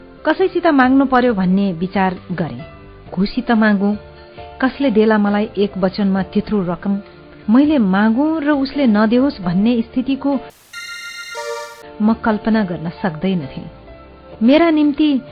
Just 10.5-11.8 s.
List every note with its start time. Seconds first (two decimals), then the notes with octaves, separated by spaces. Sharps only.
10.73 F6 A#6 C7
11.35 A#4 D5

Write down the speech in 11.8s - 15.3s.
म कल्पना गर्न सक्दैनथे। मेरा निम्ति